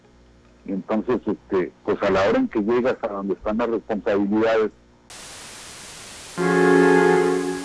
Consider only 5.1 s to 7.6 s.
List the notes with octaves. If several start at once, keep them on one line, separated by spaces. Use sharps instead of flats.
F3 C#4 F#4 G#4 A4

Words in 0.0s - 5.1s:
Entonces, este, pues a la hora en que llegas a donde están las responsabilidades,